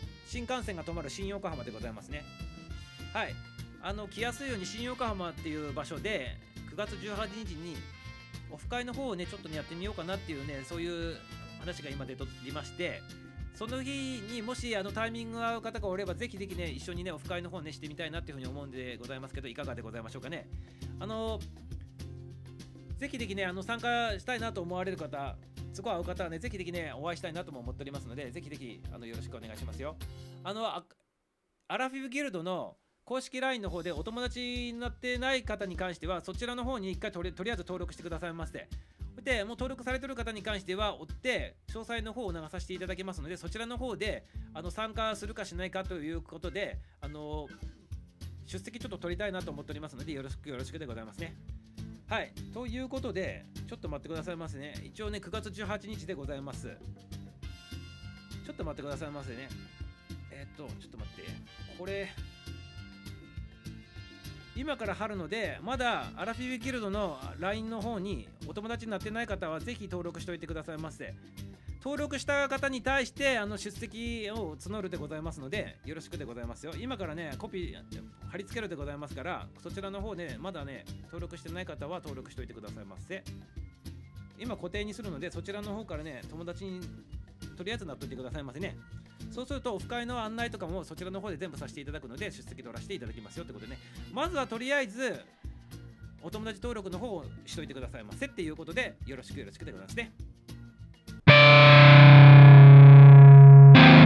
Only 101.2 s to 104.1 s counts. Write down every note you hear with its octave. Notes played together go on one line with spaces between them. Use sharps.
C#3 D5
D#2 C4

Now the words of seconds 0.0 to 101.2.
新幹線が止まる新横浜でございますね。はい。あの来やすいように新横浜っていう場所で 9月18日に オフ会の方をねちょっとねやってみようかなっていうねそういう話が今出とりましてその日にもしあのタイミングが合う方がおればぜひぜひね一緒にねオフ会の方ねしてみたいなっていうふうに思うんでございますけどいかがでございましょうかね。あのぜひぜひねあの参加したいなと思われる方そこは会う方はね、ぜひぜひね、お会いしたいなとも思っておりますので、ぜひぜひあのよろしくお願いしますよ。あの、アラフィフギルドの公式 LINE の方でお友達になってない方に関しては、そちらの方に一回とりとりあえず登録してくださいまして。で、もう登録されてる方に関しては、追って詳細の方を流させていただきますので、そちらの方であの参加するかしないかということで、あの出席ちょっと取りたいなと思っておりますので、よろしくよろしくでございますね。はい、ということで、ちょっと待ってくださいませね。一応ね、9月18日でございます。ちょっと待ってくださいませね。えっと、ちょっと待って。これ、今から貼るので、まだアラフィビギルドの LINE の方にお友達になってない方は、ぜひ登録しておいてくださいませ。登録した方に対してあの出席を募るでございますのでよろしくでございますよ。今からねコピー貼り付けるでございますからそちらの方ねまだね登録してない方は登録しておいてくださいませ。今固定にするのでそちらの方からね友達にとりあえずなっといてくださいませね。そうするとオフ会の案内とかもそちらの方で全部させていただくので出席取らせていただきますよってことでね。まずはとりあえずお友達登録の方をしといてくださいませっていうことでよろしくよろしくでございますね。